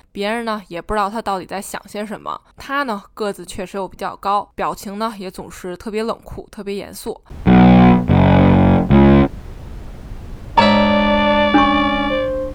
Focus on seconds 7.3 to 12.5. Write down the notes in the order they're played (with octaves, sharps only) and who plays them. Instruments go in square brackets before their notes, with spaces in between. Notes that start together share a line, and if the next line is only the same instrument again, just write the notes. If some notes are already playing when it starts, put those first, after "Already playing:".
[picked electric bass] B1
F#1
C#2
[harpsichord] G#2 C#5 E5 [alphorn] D4 [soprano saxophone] D5 [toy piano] A#5
[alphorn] C#4 [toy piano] D4 C#6
[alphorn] C5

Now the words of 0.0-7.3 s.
别人呢也不知道她到底在想些什么。她呢个子确实又比较高，表情呢也总是特别冷酷，特别严肃。